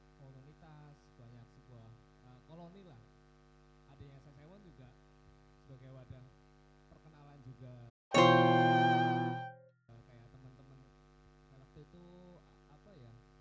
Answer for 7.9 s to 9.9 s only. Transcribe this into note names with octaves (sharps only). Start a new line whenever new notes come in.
B2 E3 F4 C5 C#5 G5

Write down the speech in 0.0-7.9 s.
komunitas banyak sebuah uh, koloni lah adanya Sesewon juga sebagai wadah perkenalan juga